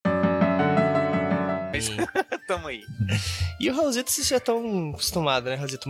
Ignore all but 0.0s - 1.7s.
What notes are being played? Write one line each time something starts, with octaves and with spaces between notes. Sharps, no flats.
F#2 D5
F#2 D5
F#2 E5
D3 F#5
F#2 E5
D3 E5
F#2 E5
F#2 D5
E5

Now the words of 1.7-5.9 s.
Mas tamo aí. E o Raulzito, vocês já estão acostumados, né, Raulzito?